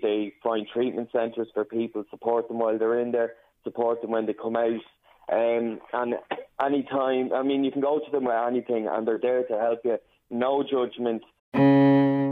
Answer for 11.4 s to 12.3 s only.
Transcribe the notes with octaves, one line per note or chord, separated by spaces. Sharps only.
C#3